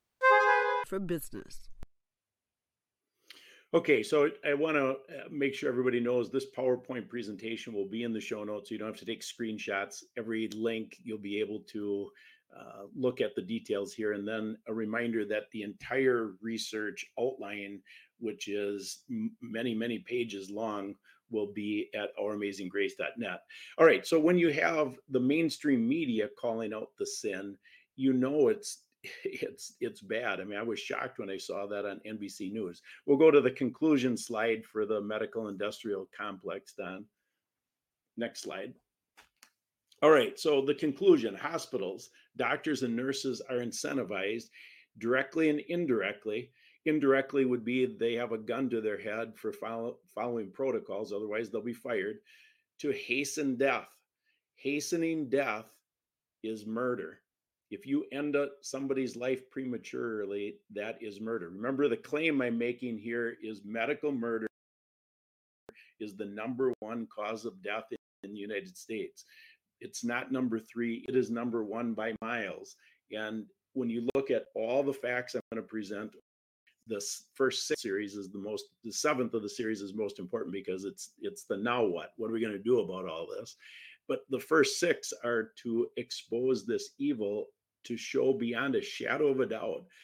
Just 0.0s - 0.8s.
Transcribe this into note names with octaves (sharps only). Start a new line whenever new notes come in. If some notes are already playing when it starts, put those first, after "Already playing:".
C5
G#4
G#5
B4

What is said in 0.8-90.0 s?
for business. Okay, so I want to uh, make sure everybody knows this PowerPoint presentation will be in the show notes. So you don't have to take screenshots. Every link you'll be able to uh, look at the details here. And then a reminder that the entire research outline, which is m- many, many pages long, will be at ouramazinggrace.net. All right. So when you have the mainstream media calling out the sin, you know it's it's it's bad. I mean, I was shocked when I saw that on NBC News. We'll go to the conclusion slide for the medical industrial complex, Don. Next slide. All right, so the conclusion hospitals, doctors, and nurses are incentivized directly and indirectly. Indirectly would be they have a gun to their head for follow, following protocols, otherwise, they'll be fired to hasten death. Hastening death is murder. If you end up somebody's life prematurely, that is murder. Remember, the claim I'm making here is medical murder is the number one cause of death in the United States. It's not number three, it is number one by miles. And when you look at all the facts I'm going to present, the first six series is the most the seventh of the series is most important because it's it's the now what what are we going to do about all this? But the first six are to expose this evil to show beyond a shadow of a doubt